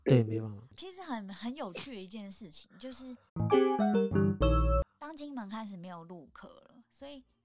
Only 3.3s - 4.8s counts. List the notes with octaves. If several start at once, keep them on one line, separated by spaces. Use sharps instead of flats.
A2 E3
C4 G4 G#4 G#5 D6
G#3 E5 F#5
G3 A#4
G2 D3 E3 G3
A#1 D#3 C#5 E6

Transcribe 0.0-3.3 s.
对，没办法。其实很很有趣的一件事情，就是